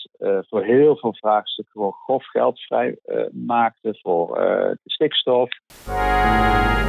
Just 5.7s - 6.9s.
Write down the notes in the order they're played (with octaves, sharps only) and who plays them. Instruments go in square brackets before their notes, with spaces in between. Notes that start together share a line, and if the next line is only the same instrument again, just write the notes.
[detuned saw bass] G1 [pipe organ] G#4 A#4 [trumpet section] C5 C#5 F#5
[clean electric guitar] A2